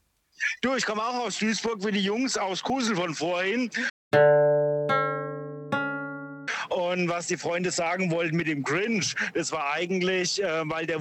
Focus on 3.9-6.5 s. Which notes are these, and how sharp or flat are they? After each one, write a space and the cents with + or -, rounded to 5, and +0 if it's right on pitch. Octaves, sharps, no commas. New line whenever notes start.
D3 +5
C#4 -45
C#4 +20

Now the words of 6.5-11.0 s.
Und was die Freunde sagen wollten mit dem Cringe, das war eigentlich, äh, weil der